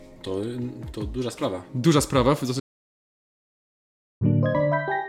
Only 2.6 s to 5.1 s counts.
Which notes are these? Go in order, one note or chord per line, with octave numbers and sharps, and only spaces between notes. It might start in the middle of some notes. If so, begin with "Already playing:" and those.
A2 D3 F#3 A#3 D4
C5 D#5 G#6
D3 D4 D5 B5 B6
E5 B5 G6 B6
G4 G#5 A#6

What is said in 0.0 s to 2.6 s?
To, to duża sprawa. Duża sprawa